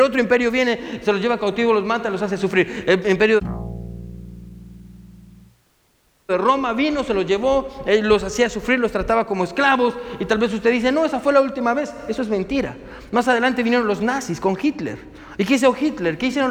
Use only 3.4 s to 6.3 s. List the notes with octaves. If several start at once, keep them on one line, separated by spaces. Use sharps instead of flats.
A#1 G3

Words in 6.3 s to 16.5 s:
de Roma vino, se los llevó, los hacía sufrir, los trataba como esclavos. Y tal vez usted dice, no, esa fue la última vez. Eso es mentira. Más adelante vinieron los nazis con Hitler. ¿Y qué hizo Hitler? ¿Qué hicieron